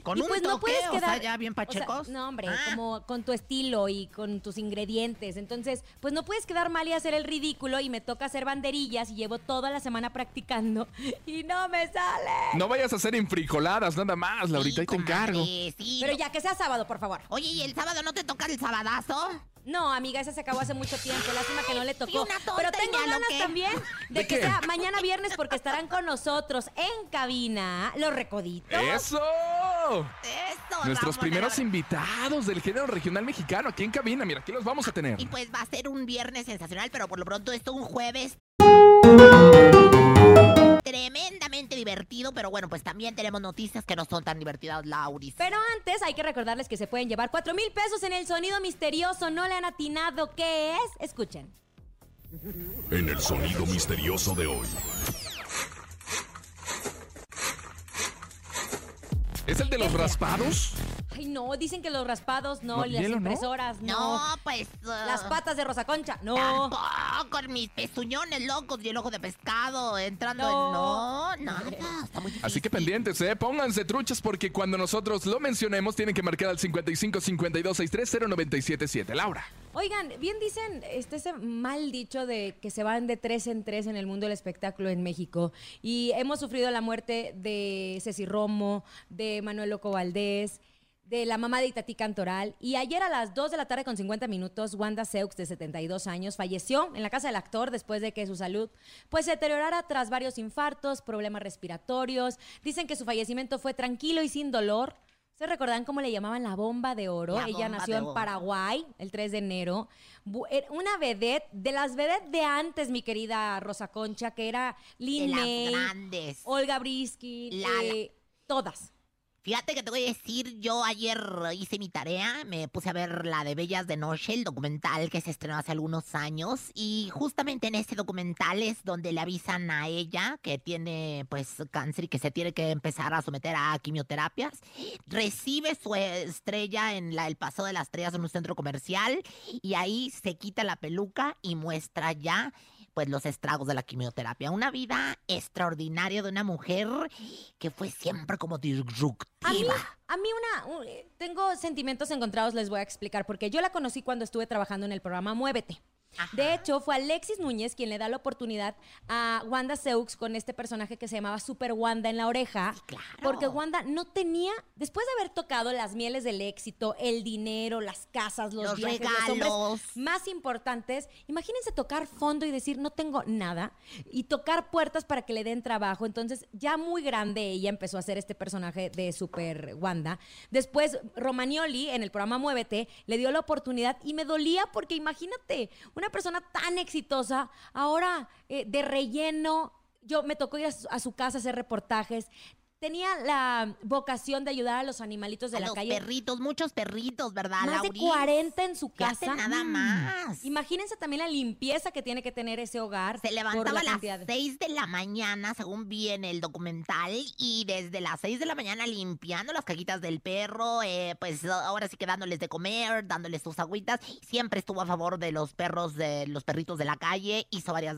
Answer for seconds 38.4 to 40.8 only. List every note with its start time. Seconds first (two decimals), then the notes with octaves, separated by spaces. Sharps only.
38.60 G#4
39.03 A#3
39.18 B4
39.32 F3
39.53 D#3
39.73 G4
39.92 C3
40.16 G#2
40.36 E5
40.56 D#4